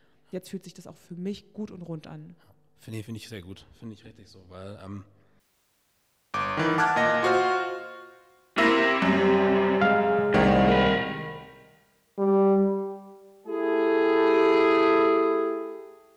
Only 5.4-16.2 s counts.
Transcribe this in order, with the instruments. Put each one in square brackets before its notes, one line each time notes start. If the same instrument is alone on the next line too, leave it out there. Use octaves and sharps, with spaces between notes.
[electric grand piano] G1 D6
D#3 E3
F#5 A5 D6 F6 F#6 G#6
A#2 D#5 A#6
F4 F#4 C5 F6
[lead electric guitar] C3 [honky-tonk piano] A#3 E4 A#6
[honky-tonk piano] F#2 [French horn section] G3
[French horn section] G#3 [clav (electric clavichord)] F5
[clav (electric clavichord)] C2 [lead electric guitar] A2 A3 [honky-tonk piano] D#3
[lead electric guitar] A#4 B5
[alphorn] G3
[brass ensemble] A3 E4 G4 G#4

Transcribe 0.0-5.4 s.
Jetzt fühlt sich das auch für mich gut und rund an. Finde find ich sehr gut, finde ich richtig so, weil ähm,